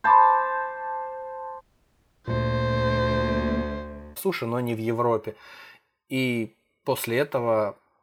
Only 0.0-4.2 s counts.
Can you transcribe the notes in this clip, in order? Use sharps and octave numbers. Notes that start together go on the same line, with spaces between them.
C5 A5 B5 D6
D2 A#2 C5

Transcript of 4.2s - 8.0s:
суше, но не в Европе. И после этого